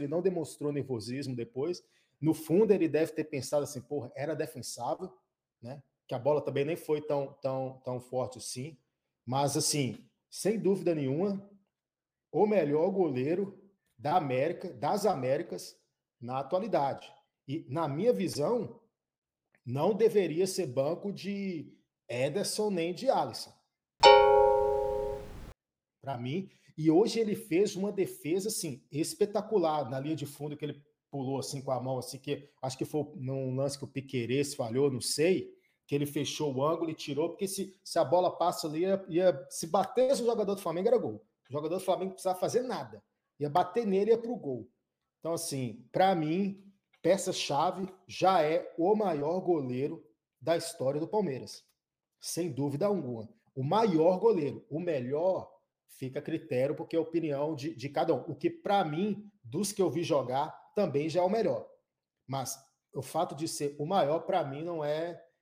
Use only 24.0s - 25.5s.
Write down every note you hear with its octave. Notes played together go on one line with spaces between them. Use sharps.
G#4 C5 C#5 G#5 A#5